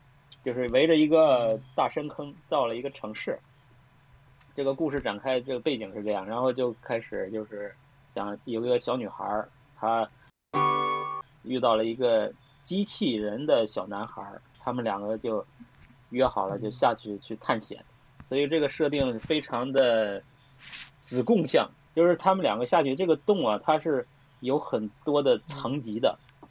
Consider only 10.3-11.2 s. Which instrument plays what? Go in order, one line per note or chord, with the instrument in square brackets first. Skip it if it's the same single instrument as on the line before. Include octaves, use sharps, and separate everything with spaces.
[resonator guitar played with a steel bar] D3 B3 G4 [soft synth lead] C#6